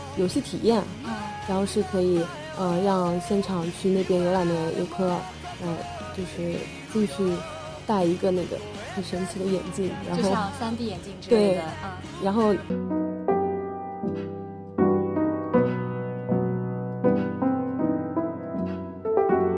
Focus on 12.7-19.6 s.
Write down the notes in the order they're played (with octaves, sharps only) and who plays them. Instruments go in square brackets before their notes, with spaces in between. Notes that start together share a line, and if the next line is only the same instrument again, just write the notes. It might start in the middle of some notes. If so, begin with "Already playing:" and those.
Already playing: [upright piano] F#2 F#3 B3
D#4
F#2 F#3 G4
G2 E3 G3
G2 E3 G3 F#4
D#4
B2 F#3 B3
B2 F#3
G2 E3 G3 B3
C4
G2 E3 G3 D#4
E4
F#2 F#3
A4
G4
F#2 F#3 F#4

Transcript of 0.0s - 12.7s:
游戏体验，嗯，然后是可以呃让现场去那边游览的游客，呃，就是进去戴一个那个 很神奇的眼镜，然后就像三 D 眼镜之类的，嗯，然后